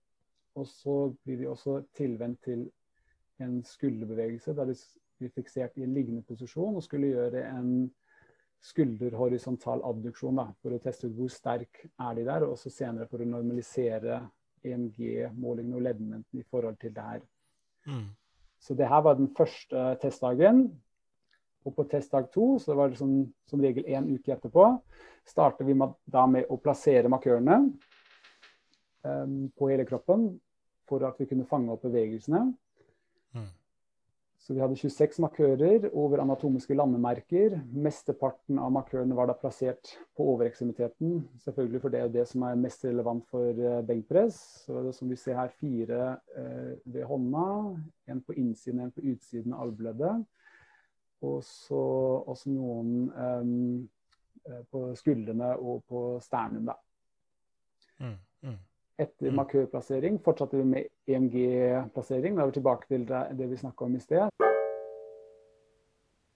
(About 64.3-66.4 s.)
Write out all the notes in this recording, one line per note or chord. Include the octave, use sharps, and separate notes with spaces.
G4 A4 C#5 D#5 G5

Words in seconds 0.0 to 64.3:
Og så blir de også tilvendt til en skulderbevegelse der de blir fiksert i en liggende posisjon og skulle gjøre en skulderhorisontal abduksjon da, for å teste ut hvor sterk er de der, og også senere for å normalisere EMG-målingene og leddmomentene i forhold til det her. Mm. Så det her var den første testdagen. Og på testdag to, så det var liksom, som regel én uke etterpå, starter vi med, da med å plassere markørene um, på hele kroppen for at vi kunne fange opp bevegelsene. Mm. Så vi hadde 26 markører over anatomiske landemerker. Mesteparten av markørene var da plassert på overekstremiteten. Selvfølgelig for det er det som er mest relevant for uh, benkpress. Så det som vi ser her, fire uh, ved hånda. En på innsiden, en på utsiden av albueleddet. Og så også noen um, på skuldrene og på sternum, da. Mm, mm. Etter mm. markørplassering fortsatte vi med EMG-plassering. Da er vi tilbake til det, vi snakka om i sted.